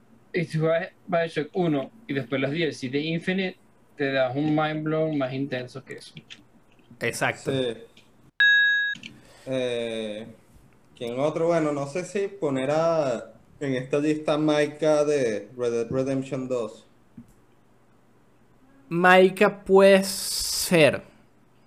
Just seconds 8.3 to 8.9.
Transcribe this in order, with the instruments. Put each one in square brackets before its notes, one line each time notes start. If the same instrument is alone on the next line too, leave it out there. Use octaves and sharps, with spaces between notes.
[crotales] G#6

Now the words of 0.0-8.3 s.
Y si juegas Bioshock 1 y después los DLC de Infinite, te das un mind blown más intenso que eso. Exacto. Sí.